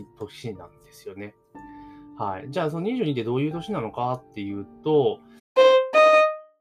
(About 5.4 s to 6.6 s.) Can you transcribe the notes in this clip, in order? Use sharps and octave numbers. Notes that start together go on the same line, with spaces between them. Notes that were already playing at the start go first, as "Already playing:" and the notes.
C5
D#5